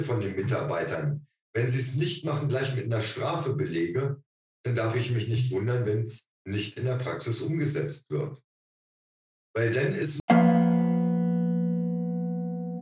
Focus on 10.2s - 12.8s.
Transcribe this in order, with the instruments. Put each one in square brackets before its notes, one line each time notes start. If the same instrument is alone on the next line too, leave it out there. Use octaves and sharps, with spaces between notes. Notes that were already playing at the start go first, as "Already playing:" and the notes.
[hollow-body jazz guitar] F3 A#3 B3 F5